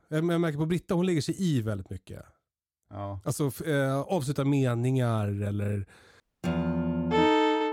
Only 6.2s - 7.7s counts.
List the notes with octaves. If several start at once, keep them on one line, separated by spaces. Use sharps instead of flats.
E2 F3
D#4 A4